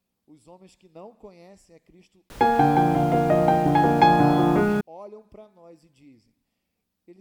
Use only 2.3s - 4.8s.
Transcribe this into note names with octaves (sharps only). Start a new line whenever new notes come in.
A#3 G#5
D3 G5
F3 G5
D3 F5
A#3 F5
F3 D#5
A#3 G5
D3
G#5
A#3
F3 G#5
D3
F3
G#3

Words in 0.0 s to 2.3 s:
os homens que não conhecem a Cristo